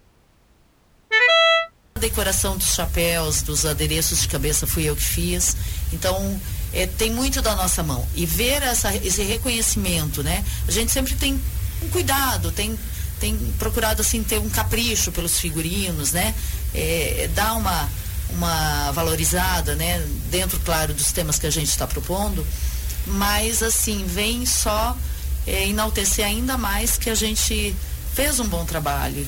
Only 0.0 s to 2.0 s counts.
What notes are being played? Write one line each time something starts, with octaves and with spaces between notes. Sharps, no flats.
A4
B4
E5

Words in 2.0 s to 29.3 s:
decoração dos chapéus, dos adereços de cabeça fui eu que fiz. Então é, tem muito da nossa mão. E ver essa, esse reconhecimento, né? A gente sempre tem um cuidado, tem tem procurado assim ter um capricho pelos figurinos, né? É, dar uma uma valorizada, né? Dentro, claro, dos temas que a gente está propondo mas assim, vem só é, enaltecer ainda mais que a gente fez um bom trabalho,